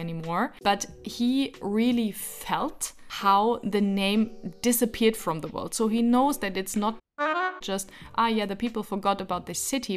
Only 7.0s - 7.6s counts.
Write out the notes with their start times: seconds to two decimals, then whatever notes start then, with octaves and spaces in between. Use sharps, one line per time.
7.19 D4
7.26 D#4
7.34 F4
7.40 F#4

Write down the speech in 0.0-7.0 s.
anymore, but he really felt how the name disappeared from the world. So he knows that it's not